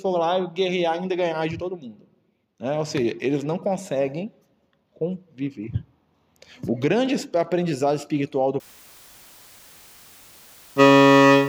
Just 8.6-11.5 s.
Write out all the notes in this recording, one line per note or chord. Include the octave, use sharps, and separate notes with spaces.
C#3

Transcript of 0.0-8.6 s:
foram lá guerrear e ainda ganhar de todo mundo. Né? Ou seja, eles não conseguem conviver. O grande aprendizado espiritual do